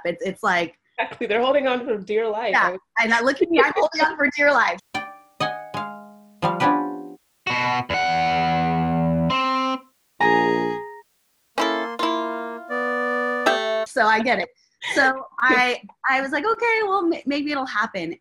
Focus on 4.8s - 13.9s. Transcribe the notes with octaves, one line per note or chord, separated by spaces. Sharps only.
D5 G5
D#5 F#5 G#5
G#3 F5
F3 G3 F5
F3 B3 C#4 D4 G4 B4
B2 F#4
E2 F#5
C4
A#1 G#4 G#5 A#5
A#3 C#4 E4 A4 C6
A#3 E4 F4
B3 D5
A3 G4 E5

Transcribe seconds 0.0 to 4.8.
It's, it's like, Exactly, they're holding on for dear life. Yeah. and look at me, I'm holding on for dear life.